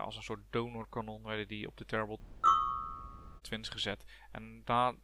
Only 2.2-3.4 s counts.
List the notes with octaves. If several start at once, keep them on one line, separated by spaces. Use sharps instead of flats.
C#6 D#6 E6